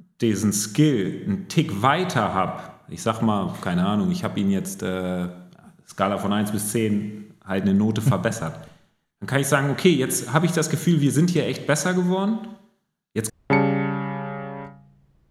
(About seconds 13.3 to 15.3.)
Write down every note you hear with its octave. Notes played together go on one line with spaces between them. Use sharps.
C#3 G3 A5 C#7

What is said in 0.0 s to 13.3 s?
diesen Skill einen Tick weiter habe, ich sag mal, keine Ahnung, ich habe ihn jetzt äh, Skala von 1 bis 10 halt eine Note verbessert. Dann kann ich sagen, okay, jetzt habe ich das Gefühl, wir sind hier echt besser geworden. Jetzt